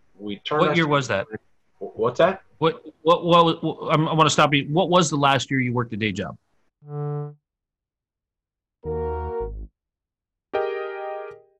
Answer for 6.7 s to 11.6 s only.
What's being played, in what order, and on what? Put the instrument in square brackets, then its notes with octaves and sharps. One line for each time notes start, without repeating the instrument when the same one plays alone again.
[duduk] D3
[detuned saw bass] D#2 [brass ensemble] A#3 F#4 A#4
[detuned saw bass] G#1
[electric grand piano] G4 G#4 A#4 D#5 G5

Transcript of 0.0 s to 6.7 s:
we turned. What year was that? What's that? What what what, what I'm- I want to stop you. What was the last year you worked a day job?